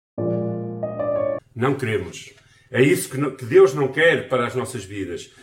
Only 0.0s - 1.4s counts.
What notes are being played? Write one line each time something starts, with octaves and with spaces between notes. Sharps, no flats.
A#2 F3 G#3 D5
D#5
D5
C#5